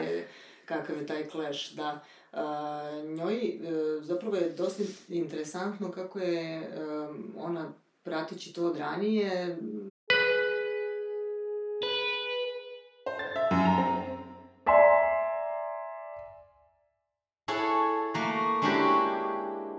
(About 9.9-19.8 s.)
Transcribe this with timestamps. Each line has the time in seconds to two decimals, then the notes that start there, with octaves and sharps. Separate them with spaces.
10.10 G#4 B4
11.83 B4
13.06 C5
13.19 A6
13.36 E5
13.51 F#2
13.65 A#5
13.78 C4
14.66 D5 E5 G#5 A#5 C6
17.48 E4 G#4 A4 C#5 F#5
18.14 A3 A#3 F#4
18.62 G#3 C#4 D4 E4 F#4 G4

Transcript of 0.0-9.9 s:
je, kakav je taj clash, da. A, njoj e, zapravo je dosta interesantno kako je e, ona pratići to od ranije